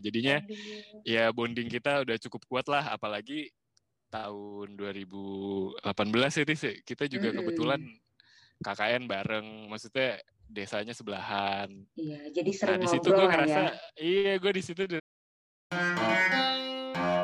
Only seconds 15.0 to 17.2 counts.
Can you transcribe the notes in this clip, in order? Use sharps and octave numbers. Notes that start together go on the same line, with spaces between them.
F3
A2
F#3
C4
F2